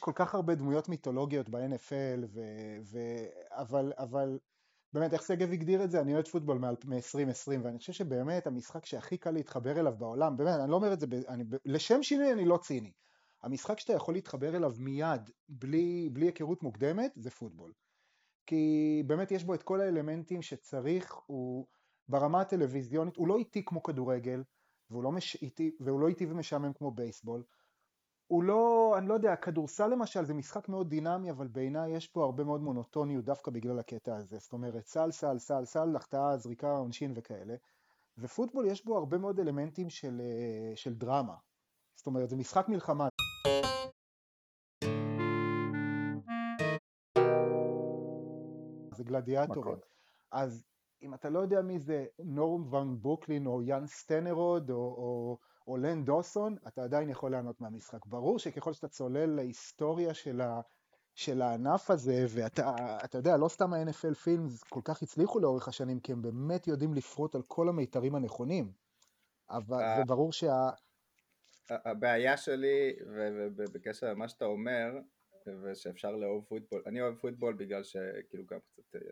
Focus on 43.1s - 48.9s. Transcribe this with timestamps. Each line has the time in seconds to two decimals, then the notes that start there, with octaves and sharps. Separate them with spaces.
43.19 D#6
43.45 C#3
43.63 C4
44.82 A2 D3
45.19 F4
45.73 D4
46.28 A#3
46.59 D#3 A3 E4 D#5
47.16 B2 D#3 G4